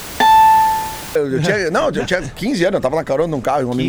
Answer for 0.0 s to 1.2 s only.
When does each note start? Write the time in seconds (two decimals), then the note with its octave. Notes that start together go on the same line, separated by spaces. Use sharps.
0.20 A5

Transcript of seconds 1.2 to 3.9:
Eu tinha, não, eu tinha 15 anos, eu tava na carona num carro, um amigo